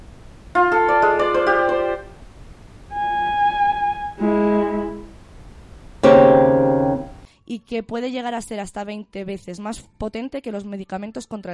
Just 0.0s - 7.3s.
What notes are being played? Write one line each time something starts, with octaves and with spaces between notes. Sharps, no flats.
F4
A4
D5
G#3
D5
C5
G4
C5
G#5
G#3 E4
D#2 C#3 C4 G4 C5 C#5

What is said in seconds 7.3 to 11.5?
y que puede llegar a ser hasta 20 veces más potente que los medicamentos contra